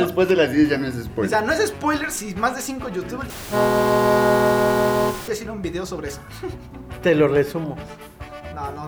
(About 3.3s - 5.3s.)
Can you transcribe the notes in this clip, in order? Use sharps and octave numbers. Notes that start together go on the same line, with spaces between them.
B2 G#3